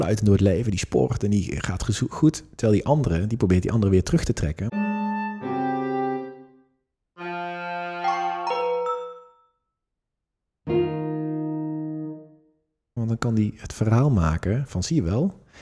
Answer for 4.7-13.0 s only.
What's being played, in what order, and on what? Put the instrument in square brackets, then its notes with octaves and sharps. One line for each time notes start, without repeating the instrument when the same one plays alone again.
[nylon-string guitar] G#3 D5 [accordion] A5
[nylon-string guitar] C#3 C4 F#4 [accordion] G4
[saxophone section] F3
[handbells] G5 C#6
B4 A#5
E6
[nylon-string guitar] D#3 D#4 F4